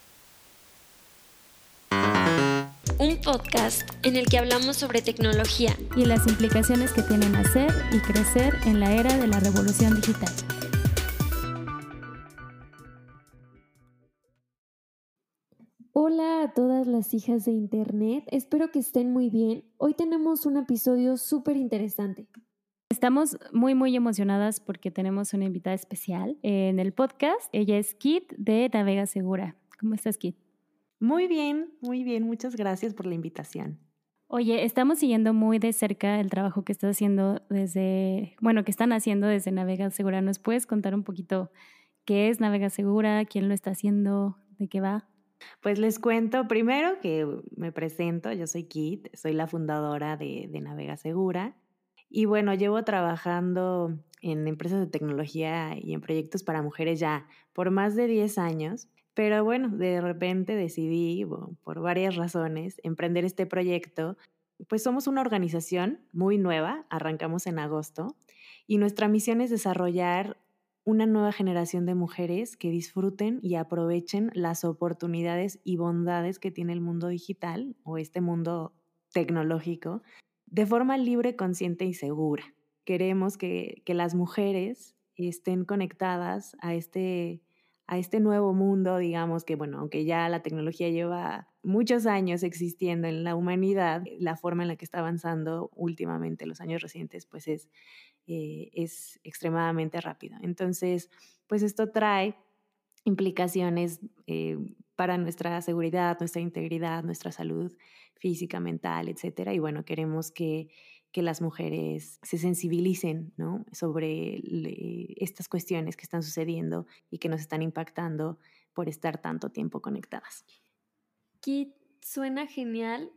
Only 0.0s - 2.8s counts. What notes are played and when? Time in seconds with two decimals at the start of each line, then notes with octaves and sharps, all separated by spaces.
1.91 G2
2.03 G#2
2.15 F#2
2.26 E3
2.38 C#3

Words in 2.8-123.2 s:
Un podcast en el que hablamos sobre tecnología y las implicaciones que tienen hacer y crecer en la era de la revolución digital. Hola a todas las hijas de Internet, espero que estén muy bien. Hoy tenemos un episodio súper interesante. Estamos muy, muy emocionadas porque tenemos una invitada especial en el podcast. Ella es Kit de Navega Segura. ¿Cómo estás, Kit? Muy bien, muy bien. Muchas gracias por la invitación. Oye, estamos siguiendo muy de cerca el trabajo que estás haciendo desde, bueno, que están haciendo desde Navega Segura. ¿Nos puedes contar un poquito qué es Navega Segura, quién lo está haciendo, de qué va? Pues les cuento primero que me presento, yo soy Kit, soy la fundadora de, de Navega Segura. Y bueno, llevo trabajando en empresas de tecnología y en proyectos para mujeres ya por más de 10 años. Pero bueno, de repente decidí, por varias razones, emprender este proyecto. Pues somos una organización muy nueva, arrancamos en agosto, y nuestra misión es desarrollar una nueva generación de mujeres que disfruten y aprovechen las oportunidades y bondades que tiene el mundo digital o este mundo tecnológico de forma libre, consciente y segura. Queremos que, las mujeres estén conectadas a este, a este nuevo mundo, digamos que, bueno, aunque ya la tecnología lleva muchos años existiendo en la humanidad, la forma en la que está avanzando últimamente, los años recientes, pues es, eh, es extremadamente rápido. Entonces, pues esto trae implicaciones eh, para nuestra seguridad, nuestra integridad, nuestra salud física, mental, etcétera. Y bueno, queremos que, que las mujeres se sensibilicen ¿no? sobre estas cuestiones que están sucediendo y que nos están impactando por estar tanto tiempo conectadas. Kit, suena genial.